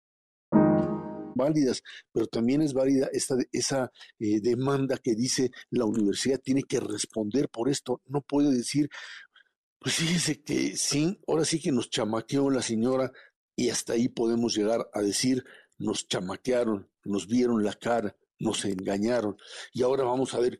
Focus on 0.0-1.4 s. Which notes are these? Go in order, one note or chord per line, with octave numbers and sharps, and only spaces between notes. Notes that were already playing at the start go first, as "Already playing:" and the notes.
F2 D#3 G#3 D#4